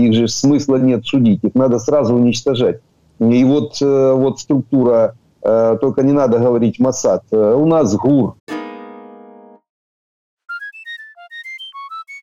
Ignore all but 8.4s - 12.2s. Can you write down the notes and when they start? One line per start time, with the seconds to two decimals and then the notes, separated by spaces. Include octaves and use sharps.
8.48 G#3 A#3 B3 D#4 G#4 A4
10.49 F6
10.61 G#6
10.73 E7
10.85 A#6
10.98 A6
11.16 F5
11.30 A#6
11.44 C7
11.59 G7
11.74 C#6
11.90 E6
12.08 C#7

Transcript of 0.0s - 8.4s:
Их же смысла нет судить, их надо сразу уничтожать. И вот, э, вот структура, э, только не надо говорить Масад. У нас ГУР.